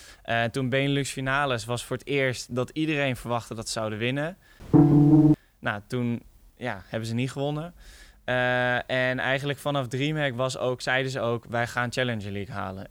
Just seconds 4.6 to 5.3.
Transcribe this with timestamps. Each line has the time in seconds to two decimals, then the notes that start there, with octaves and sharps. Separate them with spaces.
4.74 D3 E3
4.91 D3
5.09 D#3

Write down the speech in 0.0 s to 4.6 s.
Uh, toen Benelux Finales was voor het eerst dat iedereen verwachtte dat ze zouden winnen.